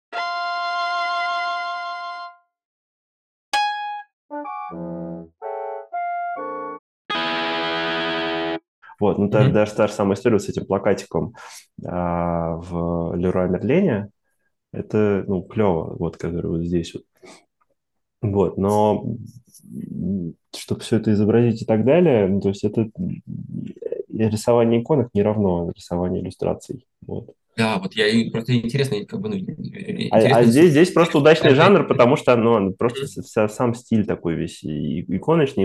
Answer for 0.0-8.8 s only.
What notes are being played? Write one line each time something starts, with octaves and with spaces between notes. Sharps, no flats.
F5 C6
G#5
D4
F#5 G#5 C#6 D6
E2 F3
G#4 A4 C#5 E5 F#5 G5
F5
F2 F3 A#3 D4 C#6
E4 G#4